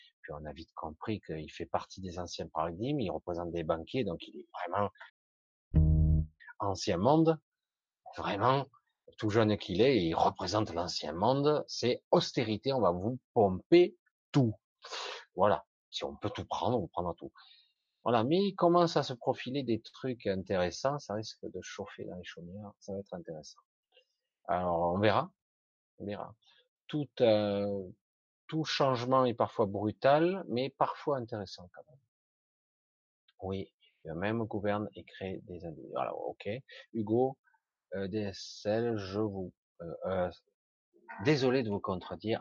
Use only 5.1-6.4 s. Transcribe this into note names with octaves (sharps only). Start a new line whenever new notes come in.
F1 D#2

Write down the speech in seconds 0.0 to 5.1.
Puis on a vite compris qu'il fait partie des anciens paradigmes. Il représente des banquiers, donc il est vraiment